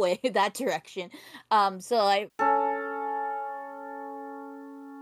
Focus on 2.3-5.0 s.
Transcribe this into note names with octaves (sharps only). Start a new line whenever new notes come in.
C#4 A4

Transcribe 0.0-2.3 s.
way that direction. Um so i